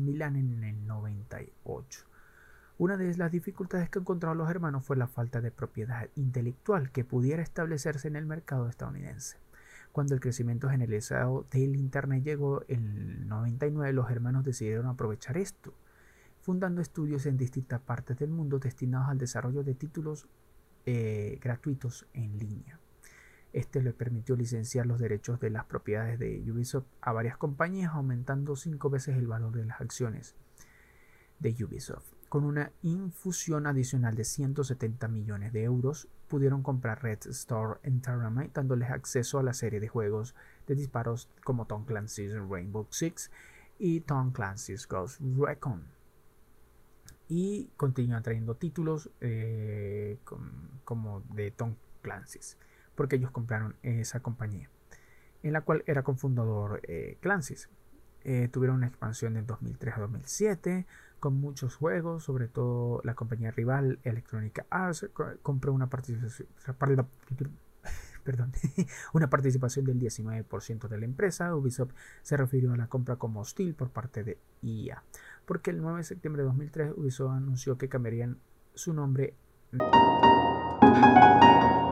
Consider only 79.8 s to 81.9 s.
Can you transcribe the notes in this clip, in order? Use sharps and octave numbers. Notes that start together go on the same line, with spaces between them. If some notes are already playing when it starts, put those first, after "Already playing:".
Already playing: D#5
A#5
A#5
B2 G#3 B3 G#5
G#5
F#5
G#5
A#5
A#5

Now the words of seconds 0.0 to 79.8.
Milán en el 98. Una de las dificultades que encontraron los hermanos fue la falta de propiedad intelectual que pudiera establecerse en el mercado estadounidense. Cuando el crecimiento generalizado del Internet llegó en el 99, los hermanos decidieron aprovechar esto, fundando estudios en distintas partes del mundo destinados al desarrollo de títulos eh, gratuitos en línea. Este le permitió licenciar los derechos de las propiedades de Ubisoft a varias compañías, aumentando cinco veces el valor de las acciones de Ubisoft. Con una infusión adicional de 170 millones de euros, pudieron comprar Red Store Entertainment, dándoles acceso a la serie de juegos de disparos como Tom Clancy's Rainbow Six y Tom Clancy's Ghost Recon. Y continúan trayendo títulos eh, como de Tom Clancy's, porque ellos compraron esa compañía, en la cual era cofundador eh, Clancy's. Eh, tuvieron una expansión de 2003 a 2007 con muchos juegos, sobre todo la compañía rival Electronic Arts compró una participación, una participación del 19% de la empresa. Ubisoft se refirió a la compra como hostil por parte de IA, porque el 9 de septiembre de 2003 Ubisoft anunció que cambiarían su nombre